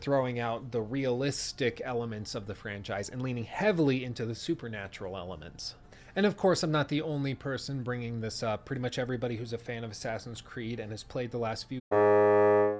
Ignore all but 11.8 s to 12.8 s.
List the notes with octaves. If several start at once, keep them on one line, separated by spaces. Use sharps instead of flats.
G#2